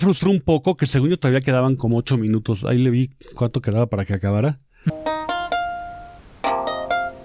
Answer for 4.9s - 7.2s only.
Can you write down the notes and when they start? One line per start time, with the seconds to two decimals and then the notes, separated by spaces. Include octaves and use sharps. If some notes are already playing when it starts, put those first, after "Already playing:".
Already playing: D#3
5.06 D#4
5.29 F4
5.52 F5
6.44 C3 F3 A#3
6.67 D#5
6.90 F5